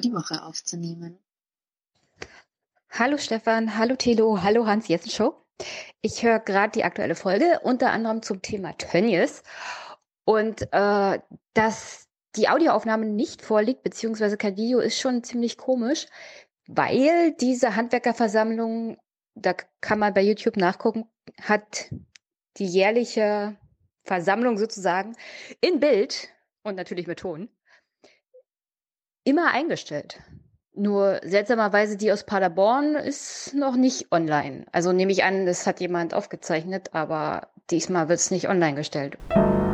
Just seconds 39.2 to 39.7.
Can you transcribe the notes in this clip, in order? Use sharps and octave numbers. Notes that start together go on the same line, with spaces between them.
E5
G1 G2 F#3 A3 D#5